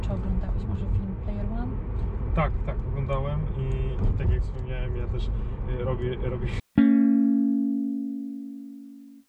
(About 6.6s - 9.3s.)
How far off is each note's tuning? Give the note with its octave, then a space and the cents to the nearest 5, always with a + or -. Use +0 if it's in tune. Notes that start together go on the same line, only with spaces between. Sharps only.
A#3 -45 C#4 +0